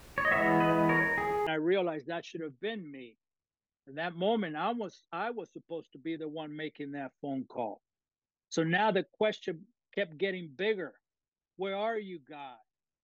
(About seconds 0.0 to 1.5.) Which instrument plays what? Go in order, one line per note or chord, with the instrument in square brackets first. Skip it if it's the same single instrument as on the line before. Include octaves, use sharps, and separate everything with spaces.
[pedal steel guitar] C#5
D#5
E3 G#3 B3 C#5 E5
B4 D#5
A#4 C#5
G#4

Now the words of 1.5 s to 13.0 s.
I realized that should have been me. In that moment, I was I was supposed to be the one making that phone call. So now the question kept getting bigger. Where are you, God?